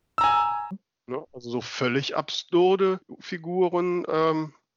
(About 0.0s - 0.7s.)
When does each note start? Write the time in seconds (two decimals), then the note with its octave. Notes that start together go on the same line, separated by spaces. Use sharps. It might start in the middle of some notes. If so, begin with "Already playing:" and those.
0.18 E6
0.21 A#5
0.24 G#5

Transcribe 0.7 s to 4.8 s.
Ne? Also so völlig absurde Figuren, ähm,